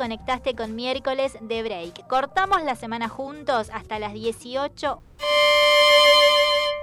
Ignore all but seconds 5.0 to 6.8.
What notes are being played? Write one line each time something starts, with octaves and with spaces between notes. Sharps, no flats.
D5 C6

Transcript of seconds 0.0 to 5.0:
conectaste con miércoles de break. Cortamos la semana juntos hasta las 18